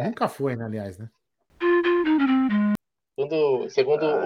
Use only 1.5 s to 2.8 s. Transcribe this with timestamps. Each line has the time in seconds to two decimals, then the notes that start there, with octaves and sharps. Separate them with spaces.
1.61 F4
1.84 F4
2.05 D#4
2.19 C#4
2.27 C4
2.50 G#3